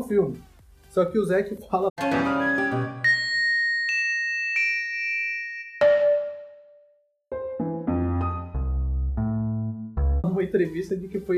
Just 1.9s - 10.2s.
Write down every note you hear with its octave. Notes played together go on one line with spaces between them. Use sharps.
F3 C#4 A5
E2 B2 E3 G3
D5 B5 D#6 F6
G#6
G4
B2 G5
A#6
E7
D7
D5
C5
E3
F2
D#6
C2
A2
C#2